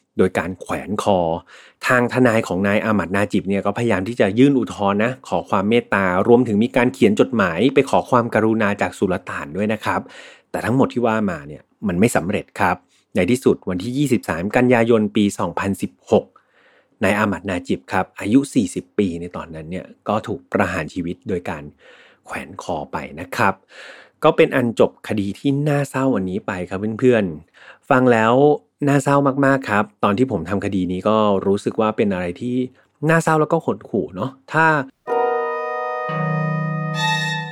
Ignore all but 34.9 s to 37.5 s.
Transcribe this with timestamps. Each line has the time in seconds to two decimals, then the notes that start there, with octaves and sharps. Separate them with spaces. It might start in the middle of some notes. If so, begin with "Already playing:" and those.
35.07 B3 A#4 D#5 A#5
36.09 D#3 F#3 F#5
36.96 A5 A#6